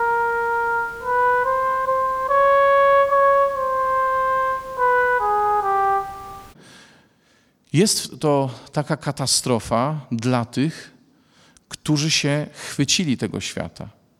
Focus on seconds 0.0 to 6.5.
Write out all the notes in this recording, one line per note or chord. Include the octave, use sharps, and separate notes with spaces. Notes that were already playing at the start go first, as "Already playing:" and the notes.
Already playing: A#4
B4
C5
C5
C#5
C#5
C5
B4
G#4
G4